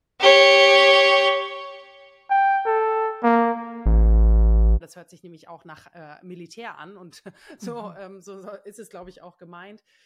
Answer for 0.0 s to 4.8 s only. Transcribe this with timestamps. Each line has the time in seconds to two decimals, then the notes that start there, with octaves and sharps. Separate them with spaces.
0.20 G4 C#5
2.30 G5
2.66 A4
3.23 A#3
3.86 A1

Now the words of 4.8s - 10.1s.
Das hört sich nämlich auch nach äh, Militär an und so, mhm. ähm, so, so ist es, glaube ich, auch gemeint.